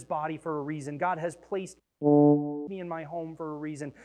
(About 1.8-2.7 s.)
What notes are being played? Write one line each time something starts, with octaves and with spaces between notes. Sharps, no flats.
D3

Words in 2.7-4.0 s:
me in my home for a reason.